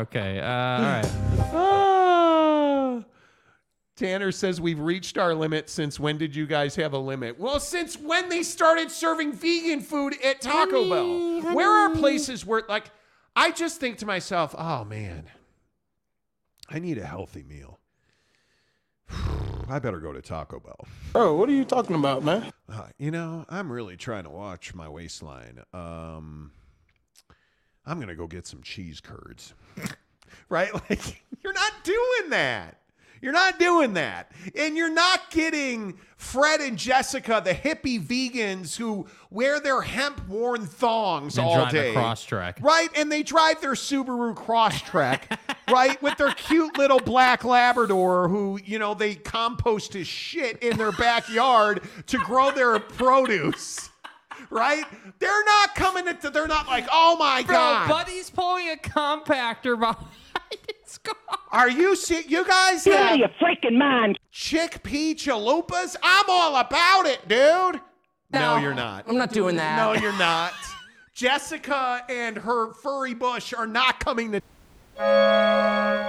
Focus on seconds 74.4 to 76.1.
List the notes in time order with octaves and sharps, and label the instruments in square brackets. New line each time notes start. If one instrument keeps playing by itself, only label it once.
[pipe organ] G#3 [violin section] C#5 C#6 [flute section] E5